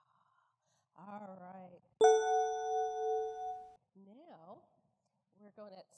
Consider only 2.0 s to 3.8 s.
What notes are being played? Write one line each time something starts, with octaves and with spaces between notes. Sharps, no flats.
A4 F#5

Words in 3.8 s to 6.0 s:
Now we're going to